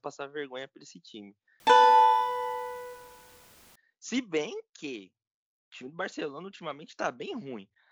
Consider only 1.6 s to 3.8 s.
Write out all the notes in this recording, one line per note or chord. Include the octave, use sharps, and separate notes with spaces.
B4 A5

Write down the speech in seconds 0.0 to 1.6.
passar vergonha por esse time.